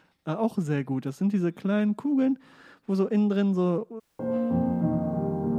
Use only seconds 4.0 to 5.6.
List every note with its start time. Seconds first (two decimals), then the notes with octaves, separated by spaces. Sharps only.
4.19 A#3 C5
4.50 F2
4.81 D#3
5.13 G3
5.43 A#3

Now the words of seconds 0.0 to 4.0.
äh, auch sehr gut. Das sind diese kleinen Kugeln, wo so innen drin so